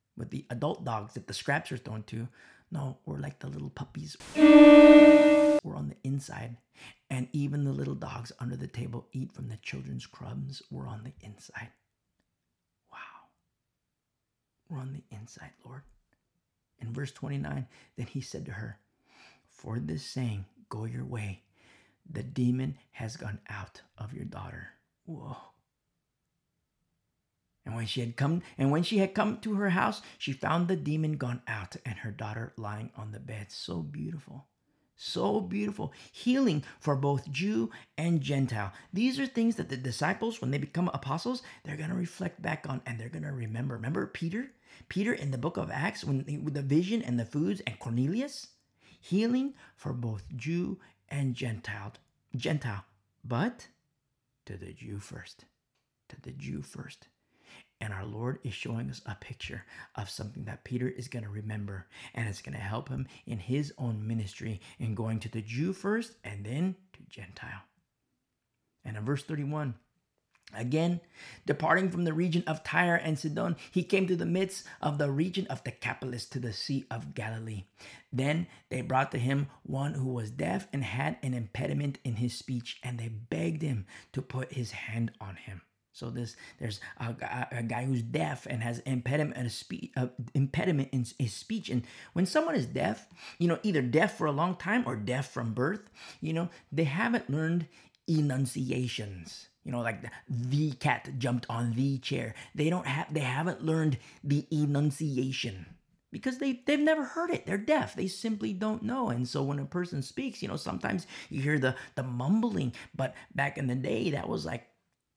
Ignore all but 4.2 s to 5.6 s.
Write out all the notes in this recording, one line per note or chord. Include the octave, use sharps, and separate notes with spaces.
D4 D#4